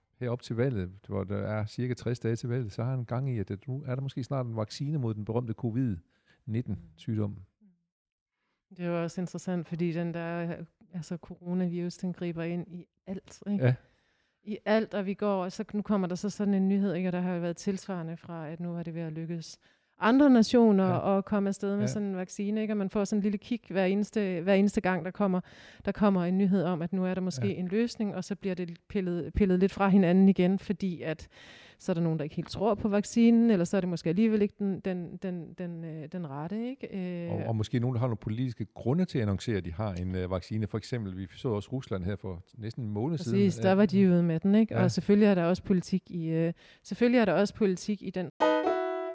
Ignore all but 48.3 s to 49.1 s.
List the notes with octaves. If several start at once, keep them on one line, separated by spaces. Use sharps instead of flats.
D#4 B4 D#5 A5
E4 F#4